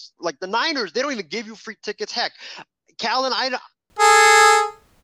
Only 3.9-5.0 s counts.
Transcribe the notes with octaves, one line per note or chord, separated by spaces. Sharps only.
G#4 A4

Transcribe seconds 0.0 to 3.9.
like the Niners, they don't even give you free tickets. Heck, Callan, I,